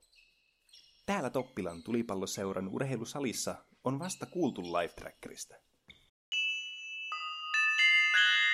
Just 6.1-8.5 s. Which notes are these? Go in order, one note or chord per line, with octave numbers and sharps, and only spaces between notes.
E7 F#7
D#6
A6 E7
A6 C7 F7 F#7
F#6 G#6 A#6 F#7 G7